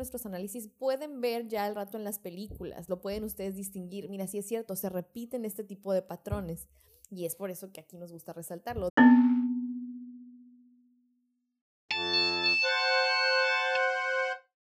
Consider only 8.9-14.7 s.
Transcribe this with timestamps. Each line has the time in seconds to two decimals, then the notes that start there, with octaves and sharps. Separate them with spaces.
8.97 B3 C4
11.91 F2 A5
12.64 C5 F#5